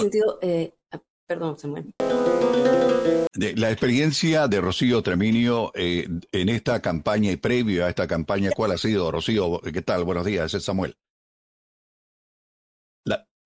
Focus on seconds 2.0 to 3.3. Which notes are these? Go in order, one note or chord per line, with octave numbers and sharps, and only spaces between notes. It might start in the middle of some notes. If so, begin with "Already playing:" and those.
Already playing: E3 G#3 C4
B3
F3
A#3 B3
C#3 B3
C4
F3
B3
A#3 C4
E3